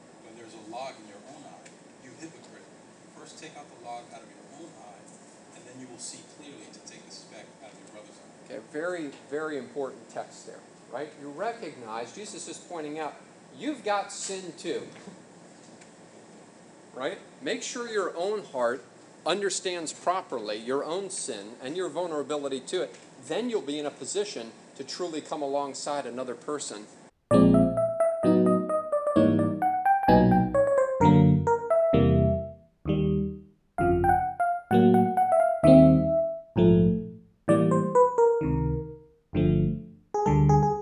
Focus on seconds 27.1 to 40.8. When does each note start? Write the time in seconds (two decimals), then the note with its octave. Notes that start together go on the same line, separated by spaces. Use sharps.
27.31 A#1 A#2 F3 G#3 C4 D5
27.54 E5
27.77 E5
28.00 E5
28.23 A2 F#3 B3 D#4 D#5
28.46 D#5
28.69 D#5
28.92 D5
29.07 D5
29.16 G#2 E3 G3 A#3 D#4 C#5
29.39 D5
29.62 F#5
29.85 G5
30.03 G5
30.08 B1 A#2 F#3 B3 D#4 G#5
30.31 G5
30.55 C#5
30.67 C#5
30.78 C5
31.00 F#2 D3 F#3 A#3 A#4
31.47 A#4
31.70 E5
31.93 E2 C3 E3 G3 A#3
32.85 D#2 D#3 G3
33.78 G1 F2 C#3 F3 F5
34.04 G5
34.09 F#5
34.40 F5
34.71 A2 F#3 A#3 F#5
34.94 F#5
35.17 F#5
35.32 E5
35.40 F5
35.63 D#2 D#3 G3 C4 E5
36.56 A#1 G#2 F3 A3
37.48 A2 E3 G3 A#3 D5
37.71 C5
37.95 B4
38.18 A#4
38.41 C#2 C3 D#3
39.33 G1 G2 D3 F3 A3
40.14 G#4
40.26 D2 D3 G3 A4
40.49 G#4
40.63 G#4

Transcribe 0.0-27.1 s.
when there's a log in your own eye? You hypocrite. First take out the log out of your own eye, and then you will see clearly to take the speck out of your brother's eye. Okay, very, very important text there, right? You recognize, Jesus is pointing out, you've got sin too. right? Make sure your own heart understands properly your own sin and your vulnerability to it. Then you'll be in a position to truly come alongside another person